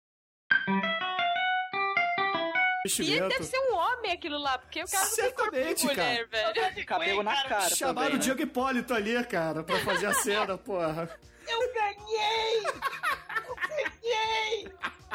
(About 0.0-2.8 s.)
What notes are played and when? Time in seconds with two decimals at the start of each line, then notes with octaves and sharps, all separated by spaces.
0.51 G6
0.68 G3
0.83 E5
1.01 F#4
1.19 F5
1.36 F#5
1.73 G4
1.97 F5
2.18 G4
2.34 E4
2.55 F#5